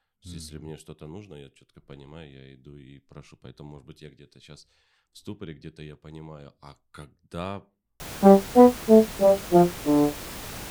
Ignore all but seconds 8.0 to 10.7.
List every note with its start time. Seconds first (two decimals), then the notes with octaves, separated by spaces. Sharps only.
8.23 G3
8.55 B3
8.88 A3
9.20 G3
9.52 F3
9.85 D3